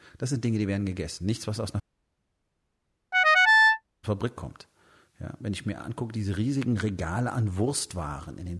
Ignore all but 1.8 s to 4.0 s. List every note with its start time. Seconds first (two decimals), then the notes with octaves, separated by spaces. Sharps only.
3.14 F#5
3.25 D#5
3.35 F#5
3.46 A5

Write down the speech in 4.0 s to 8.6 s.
Fabrik kommt. Ja, wenn ich mir angucke, diese riesigen Regale an Wurstwaren in den